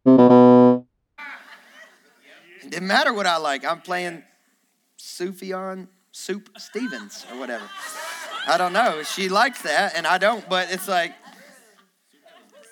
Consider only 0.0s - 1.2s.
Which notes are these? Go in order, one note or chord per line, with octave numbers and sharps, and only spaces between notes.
C3
B2
B2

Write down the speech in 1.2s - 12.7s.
It didn't matter what I like. I'm playing Sufjan Soup Stevens or whatever. I don't know. She likes that, and I don't, but it's like,